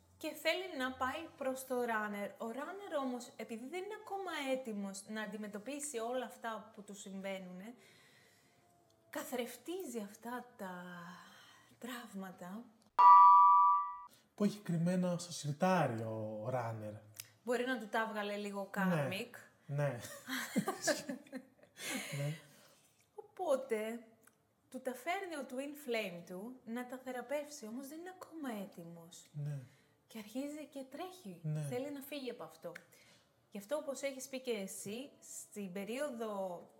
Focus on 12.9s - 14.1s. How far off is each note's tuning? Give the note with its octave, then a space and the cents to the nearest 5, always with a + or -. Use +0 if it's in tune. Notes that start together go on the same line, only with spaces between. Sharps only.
B5 -15 D6 -15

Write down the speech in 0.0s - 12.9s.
και θέλει να πάει προς το runner. Ο runner όμως, επειδή δεν είναι ακόμα έτοιμος να αντιμετωπίσει όλα αυτά που του συμβαίνουν, καθρεφτίζει αυτά τα τραύματα.